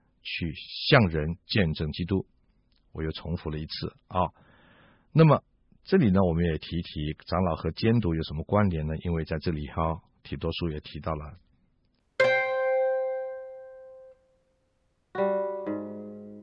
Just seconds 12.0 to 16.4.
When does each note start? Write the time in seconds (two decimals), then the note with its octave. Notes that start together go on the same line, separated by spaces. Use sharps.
12.20 C5 G5
15.15 G3 F#4
15.66 G#2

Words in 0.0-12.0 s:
去向人见证基督。我又重复了一次啊。那么这里呢，我们也提一提长老和监督有什么关联呢？因为在这里哈，提多书也提到了。